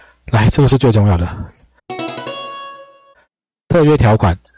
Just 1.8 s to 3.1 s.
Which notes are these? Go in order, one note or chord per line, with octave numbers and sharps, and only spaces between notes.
F#4
E4
G#4
B4
C#5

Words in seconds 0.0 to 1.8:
来，这个是最重要的，